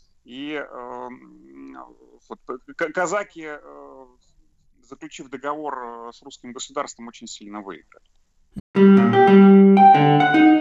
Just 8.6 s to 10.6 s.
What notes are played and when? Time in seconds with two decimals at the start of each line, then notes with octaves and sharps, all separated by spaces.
8.76 G3
8.97 A#2
9.13 G4
9.27 G3
9.77 G5
9.95 D3
10.20 F#5
10.34 D#4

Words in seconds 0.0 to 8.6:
и э, м, вот, казаки, э, заключив договор э, с русским государством, очень сильно выиграли.